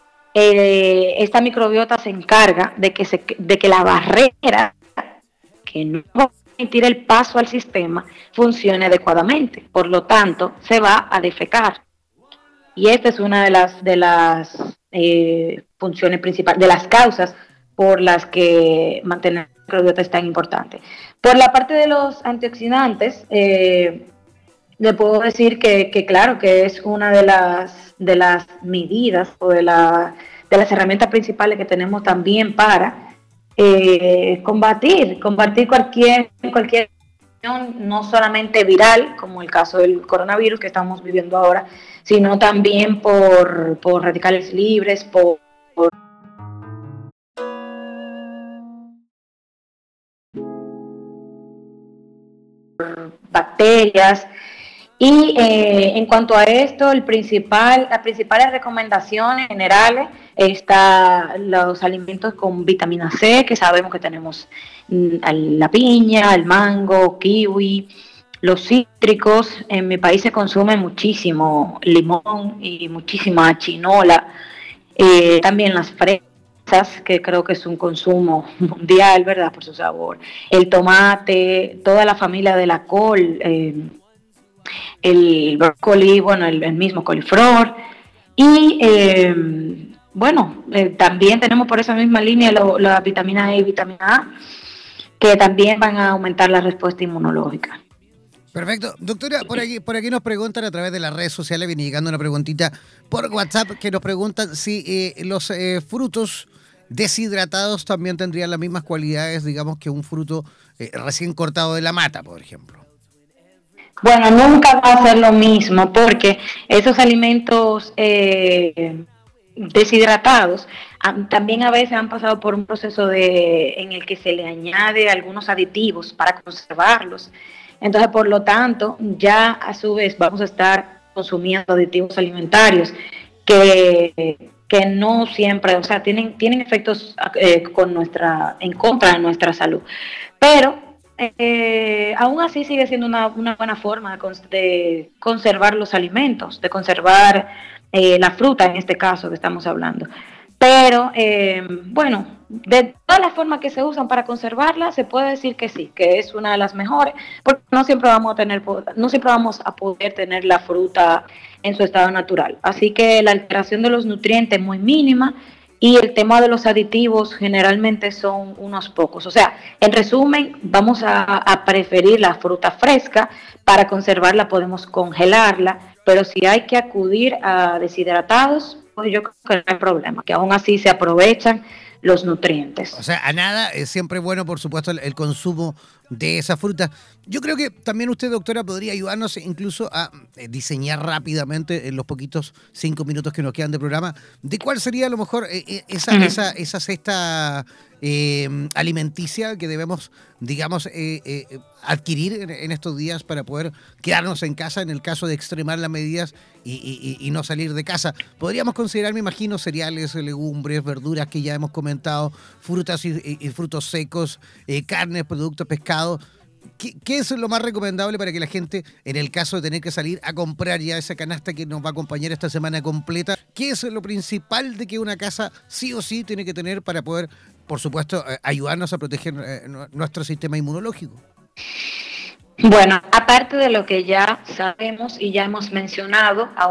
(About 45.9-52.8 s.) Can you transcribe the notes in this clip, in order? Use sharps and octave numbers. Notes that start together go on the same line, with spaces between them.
G#3
G#3
G#2
A2
C#3
E3 A#3 B3 C#5
C#3 A3 C4 D#4 E4 G#4